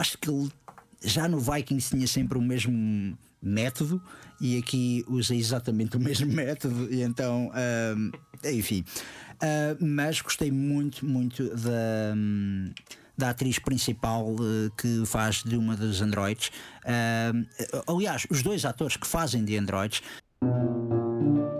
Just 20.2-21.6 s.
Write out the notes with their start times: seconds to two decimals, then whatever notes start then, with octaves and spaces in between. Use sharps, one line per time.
20.42 B2
20.60 A#2
20.91 A#2
21.20 D3
21.36 D5